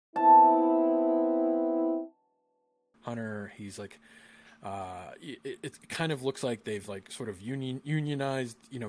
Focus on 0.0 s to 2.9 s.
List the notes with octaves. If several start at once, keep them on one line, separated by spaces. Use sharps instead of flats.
B3 C4 E4 A5